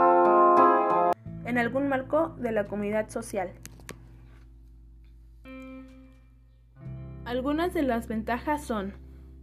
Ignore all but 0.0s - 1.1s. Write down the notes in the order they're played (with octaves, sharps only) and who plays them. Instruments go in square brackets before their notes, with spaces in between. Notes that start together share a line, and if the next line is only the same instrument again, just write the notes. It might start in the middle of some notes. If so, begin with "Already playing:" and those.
Already playing: [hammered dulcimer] F3 C4 F4 A4
G#3
C4 E4 G#4
F3